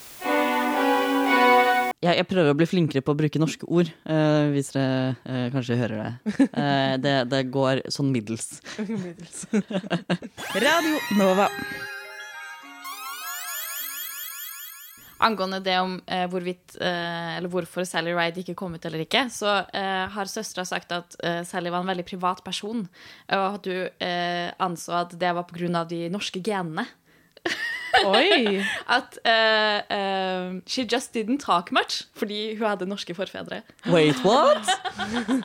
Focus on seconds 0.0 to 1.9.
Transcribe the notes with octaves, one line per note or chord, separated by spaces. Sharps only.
B3 D4 F#4
C#4 G4 B4
B3 F#4 B4 F#5